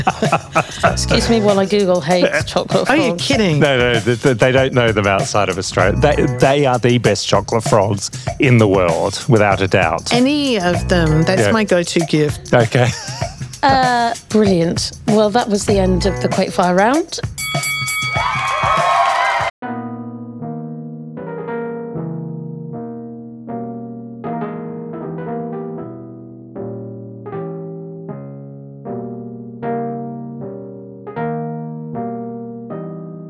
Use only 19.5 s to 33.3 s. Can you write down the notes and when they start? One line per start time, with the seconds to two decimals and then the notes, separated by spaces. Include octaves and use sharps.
19.62 A#2 A#3 B3 D#4 B4
20.40 D#3 A#3 D#4
21.17 E3 G3 C#4 B4
21.27 A#4
21.38 G#4
21.48 A#3 A#4
21.93 C#3 E3 G#3
22.70 B2 A#3 D#4
23.47 B2 G3 A#3 C#4
24.24 E3 A#3 D#4 G#4
24.33 A#4
24.41 G#3 G#4
24.93 E4
25.01 E3 G#3 B3 D#4 G4
25.18 B4
25.26 A#3 A#4
25.53 G4
25.78 B2 G3 B3 E4
26.56 A#2 G3 C#4
27.26 G#4
27.32 E3 G#3 C#4 G4
28.08 C#3 G#3 C#4 G#4
28.85 B2 G3 A#3
29.62 C#3 G3 A#3 D#4 A#4
30.39 B2 G3 C#4
31.07 G#4
31.16 D#3 A#3 D#4 A#4
31.93 B2 G3 A#3
32.70 E3 G3 B3 D#4 D#5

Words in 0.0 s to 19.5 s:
Excuse me while I Google Haig's chocolate frogs. Are you kidding? no, no, th- th- they don't know them outside of Australia. They, they are the best chocolate frogs in the world, without a doubt. Any of them, that's Yeah. my go to gift. Okay. Uh, brilliant. Well, that was the end of the quickfire round.